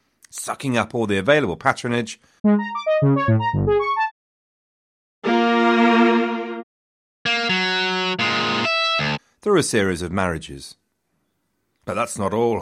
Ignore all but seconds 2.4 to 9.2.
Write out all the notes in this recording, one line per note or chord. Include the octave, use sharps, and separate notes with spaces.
G#3
A#5
D6
D#5
C#3
C#5
A2
A#5
G1
G#4
C#6
A5
A#3 F4 A#4
A#3
F#3
A#2 G#3
E5
D2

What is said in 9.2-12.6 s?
through a series of marriages. But that's not all.